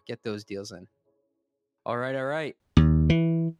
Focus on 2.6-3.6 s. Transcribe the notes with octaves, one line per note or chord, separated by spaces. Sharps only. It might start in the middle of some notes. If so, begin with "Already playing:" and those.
D#2
E3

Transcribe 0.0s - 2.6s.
Get those deals in. All right, all right.